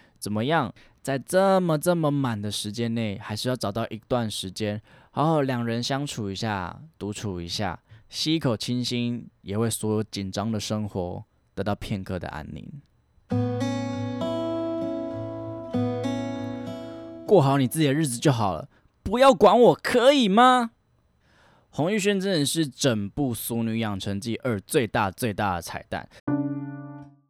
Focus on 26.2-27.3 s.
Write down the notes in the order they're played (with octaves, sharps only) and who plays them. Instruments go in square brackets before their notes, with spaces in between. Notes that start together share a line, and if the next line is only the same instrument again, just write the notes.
[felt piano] C#3 D4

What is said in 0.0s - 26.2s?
怎么样在这么这么满的时间内，还是要找到一段时间，好好两人相处一下，独处一下，吸一口清新，也为所有紧张的生活得到片刻的安宁。过好你自己的日子就好了。不要管我，可以吗？洪玉轩真的是整部《俗女养成记二》最大最大的彩蛋。